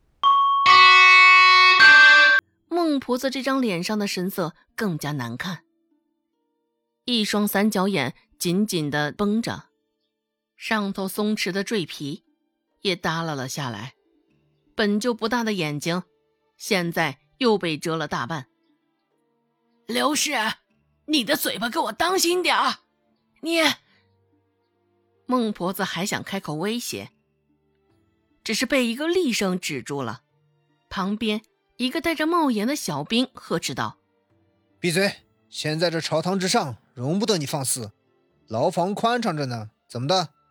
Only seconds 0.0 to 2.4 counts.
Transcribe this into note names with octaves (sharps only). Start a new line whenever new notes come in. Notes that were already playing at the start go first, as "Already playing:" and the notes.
C#6
F#4 C#6 D6 B6
D4 D5 G6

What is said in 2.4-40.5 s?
孟婆子这张脸上的神色更加难看，一双三角眼紧紧的绷着，上头松弛的赘皮也耷拉了下来，本就不大的眼睛，现在又被遮了大半。刘氏，你的嘴巴给我当心点儿！你，孟婆子还想开口威胁，只是被一个厉声止住了。旁边一个戴着帽檐的小兵呵斥道：“闭嘴！现在这朝堂之上，容不得你放肆。牢房宽敞着呢，怎么的？